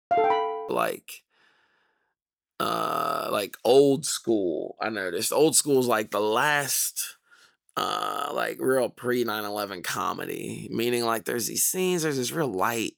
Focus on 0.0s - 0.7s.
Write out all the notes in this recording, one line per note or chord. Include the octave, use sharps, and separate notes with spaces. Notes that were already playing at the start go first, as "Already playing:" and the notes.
F5
A4
G5
B5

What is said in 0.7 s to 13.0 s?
like, uh, like old school, I noticed old school is like the last uh like real pre 9-11 comedy meaning like there's these scenes there's this real light